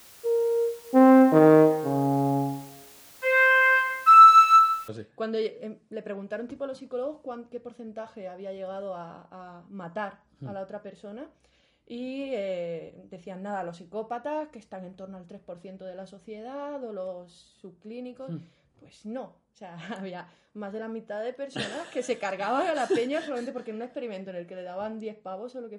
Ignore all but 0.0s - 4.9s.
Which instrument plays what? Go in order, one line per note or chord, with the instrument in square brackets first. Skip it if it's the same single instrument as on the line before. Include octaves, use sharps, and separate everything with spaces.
[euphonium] A#4
C4
D#3
C#3
[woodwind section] C5
E6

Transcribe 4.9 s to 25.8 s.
decirlo, sí. Cuando eh, le preguntaron tipo a los psicólogos cuán- qué porcentaje había llegado a, a matar Hmm. a la otra persona y eh, decían nada, los psicópatas que están en torno al 3% de la sociedad o los subclínicos, Hmm. Pues no. O sea, había más de la mitad de personas que se cargaban a la peña solamente porque en un experimento en el que le daban 10 pavos o lo que